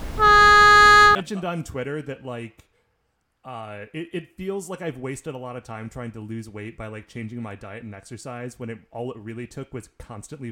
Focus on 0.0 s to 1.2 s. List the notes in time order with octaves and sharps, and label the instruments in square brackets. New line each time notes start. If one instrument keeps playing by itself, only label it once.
[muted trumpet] G#4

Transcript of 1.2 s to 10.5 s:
mentioned on Twitter that, like, uh, it, it feels like I've wasted a lot of time trying to lose weight by, like, changing my diet and exercise when it all it really took was constantly